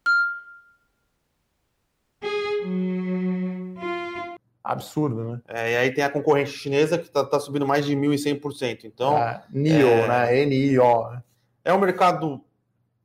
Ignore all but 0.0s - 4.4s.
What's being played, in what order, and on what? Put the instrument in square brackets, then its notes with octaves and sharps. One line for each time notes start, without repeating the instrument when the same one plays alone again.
[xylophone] F6
[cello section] G#4
F#3
F4